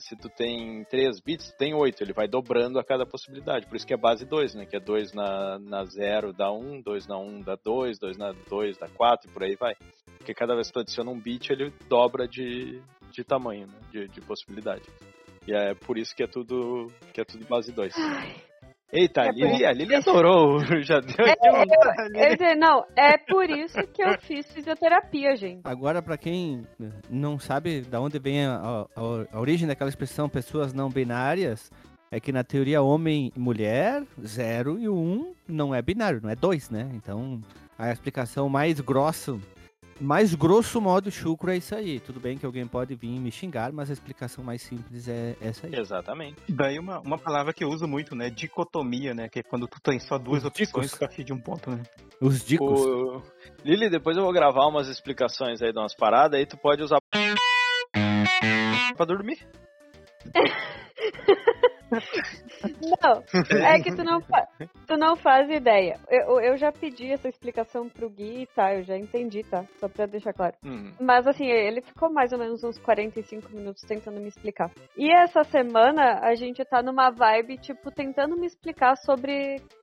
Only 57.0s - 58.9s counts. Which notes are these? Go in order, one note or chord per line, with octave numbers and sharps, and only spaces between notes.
G#3
B4
G#2
F#4
A2
B3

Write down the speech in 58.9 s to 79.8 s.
pra dormir. Não, é que tu não, fa- tu não faz ideia. Eu, eu já pedi essa explicação pro Gui, tá? Eu já entendi, tá? Só pra deixar claro. Hum. Mas assim, ele ficou mais ou menos uns 45 minutos tentando me explicar. E essa semana a gente tá numa vibe, tipo, tentando me explicar sobre